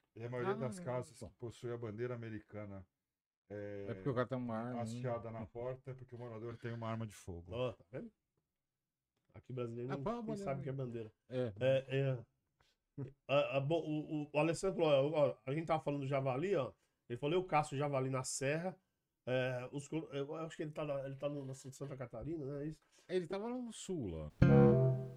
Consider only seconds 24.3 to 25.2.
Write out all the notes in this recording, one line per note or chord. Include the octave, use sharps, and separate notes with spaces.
C#2 C#3 F3
C3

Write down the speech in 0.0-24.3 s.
E a maioria Ah, das casas possui a bandeira americana é, É porque o cara tem uma arma. hasteada na porta é porque o morador tem uma arma de fogo. Ó, tá vendo? Aqui brasileiro Ah, não sabe que é bandeira. É. É, é. A- a- o, o- o Alessandro falou, ó, ó, a gente tava falando do javali, ó. Ele falou, eu caço javali na serra. É, os, eu acho que ele tá, na, ele tá no, na Santa Catarina, né? Isso. Ele tava no sul lá.